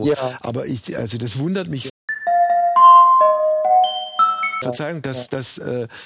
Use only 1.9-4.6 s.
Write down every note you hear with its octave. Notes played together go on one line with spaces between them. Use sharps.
A6
F5
F5
C6
D#5
F#5
G7
E6
C#7